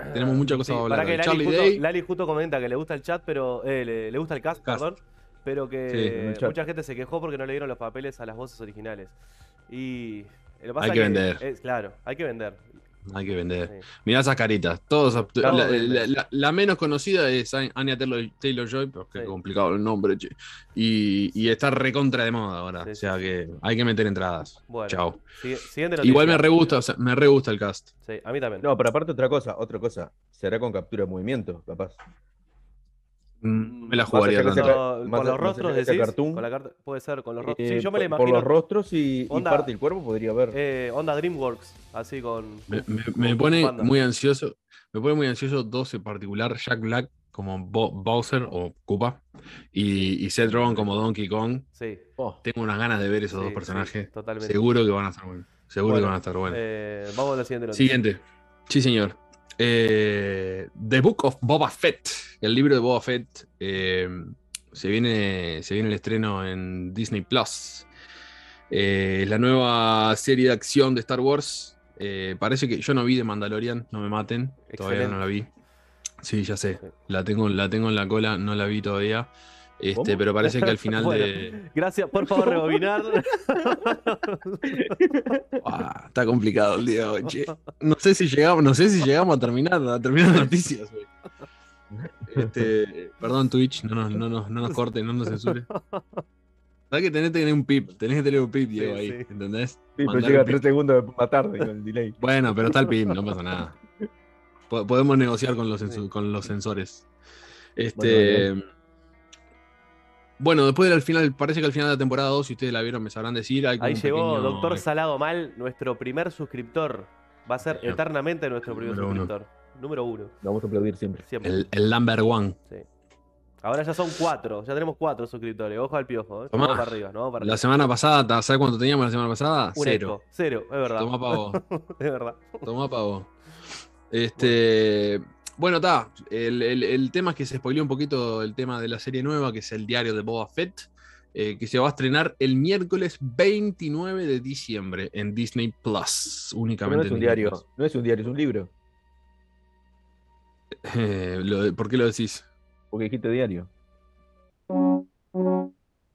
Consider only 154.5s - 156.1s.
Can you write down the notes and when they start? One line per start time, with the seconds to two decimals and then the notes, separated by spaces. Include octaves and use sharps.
154.70 F#3 C#4
155.35 F#3
155.41 C#4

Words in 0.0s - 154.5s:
Tenemos muchas cosas Sí, a hablar. para que. Lali Charlie justo, Day. Lali justo comenta que le gusta el chat, pero eh, le, le gusta el cast, Cast. perdón, pero que mucha gente se quejó porque no le dieron los papeles a las voces originales. Y lo que pasa Hay es que vender. es- claro, hay que vender. Hay que vender. Sí. Mirá esas caritas. Todos, la, la- la- la menos conocida es An- Anya Taylor, Taylor Joy, pero qué Sí. complicado el nombre, che. Y, y está recontra de moda ahora. Sí, o sea sí. que hay que meter entradas. Bueno, Chao. Igual me re gusta, o sea, me re gusta el cast. Sí, a mí también. No, pero aparte otra cosa, otra cosa. Será con captura de movimiento, capaz. Mm, Me la Más jugaría allá tanto. con los rostros decís. cartoon. Con la carta- puede ser, con los rostros. Eh, sí, yo me la imagino. Por los rostros y, y Onda- parte del cuerpo podría haber. eh, onda DreamWorks, así con. Me, me- con- me con pone banda. muy ansioso. Me pone muy ansioso dos en particular, Jack Black como Bo- Bowser o Koopa y, y Seth Rogen como Donkey Kong. Sí, Oh, Tengo unas ganas de ver esos sí, dos sí, personajes. totalmente. Seguro que van a estar buenos. Seguro Bueno, que van a estar buenos. Eh, vamos a la siguiente noticia. Siguiente. Sí, señor. Eh, The Book of Boba Fett. El libro de Boba Fett. eh, se, viene, se viene el estreno en Disney Plus. Eh, la nueva serie de acción de Star Wars. Eh, parece que yo no vi de Mandalorian, no me maten. Todavía no la vi. Sí, ya sé. La tengo, la tengo en la cola, no la vi todavía. Este, ¿Cómo? pero parece que al final Bueno. de. Gracias, por favor, rebobinar. Ah, está complicado el día de hoy, che. No sé si llegamos, no sé si llegamos a terminar, a terminar las noticias, güey. Este, perdón, Twitch, no nos, no nos, no nos corte, no nos censure. Sabes que tenés que tener un pip, tenés que tener un pip, Diego, Sí, ahí, sí. ¿entendés? sí, pero llega tres pip. segundos más tarde con el delay. Bueno, pero está el pip, no pasa nada. Po- Podemos negociar con los, con los sensores. Este. Bueno, Bueno, después del final, parece que al final de la temporada 2, si ustedes la vieron, me sabrán decir. hay Ahí llegó pequeño- Doctor Salado Mal, nuestro primer suscriptor. Va a ser eternamente nuestro primer Número uno. suscriptor. Número uno. Lo vamos a aplaudir siempre. Siempre. el, el number one. Sí. Ahora ya son cuatro. Ya tenemos cuatro suscriptores. Ojo al piojo. ¿eh? Tomá. Vamos para arriba. No vamos para La arriba. semana pasada, ¿sabes cuánto teníamos la semana pasada? Un Cero. eco. Cero. Es verdad. Toma pa' vos. es verdad. Toma pa' vos. Este. Bueno, está. El, el- el tema es que se spoileó un poquito el tema de la serie nueva, que es el diario de Boba Fett, eh, que se va a estrenar el miércoles 29 de diciembre en Disney Plus. Pero Únicamente. no es un diario, Plus. no es un diario, es un libro. Eh, lo de- ¿Por qué lo decís? Porque dijiste diario.